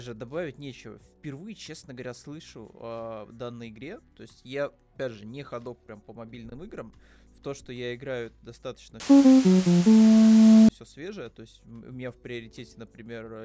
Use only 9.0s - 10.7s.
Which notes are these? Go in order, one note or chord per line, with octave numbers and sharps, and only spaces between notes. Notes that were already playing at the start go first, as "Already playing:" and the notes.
C#4
C4
F#3
F3
A3